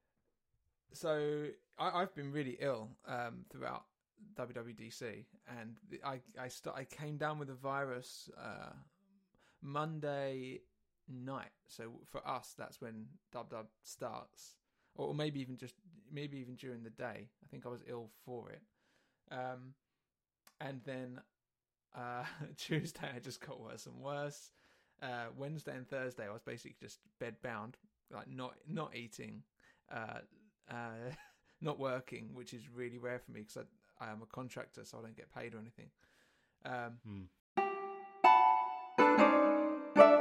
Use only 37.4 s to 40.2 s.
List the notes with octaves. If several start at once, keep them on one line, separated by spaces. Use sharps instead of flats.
G4
F#5 A5 B5
D4 A4 B4
C#4 D#4 C5 D5
D4 A4 D5 E5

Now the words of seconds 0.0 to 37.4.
so I, I've been really ill um throughout WWDC, and I I st- I came down with a virus uh Monday night. So for us, that's when Dub Dub starts, or maybe even just maybe even during the day. I think I was ill for it, um, and then uh, Tuesday I just got worse and worse. Uh, Wednesday and Thursday I was basically just bed bound, like not not eating, uh, uh, not working, which is really rare for me because I, I am a contractor, so I don't get paid or anything. Um, Hmm.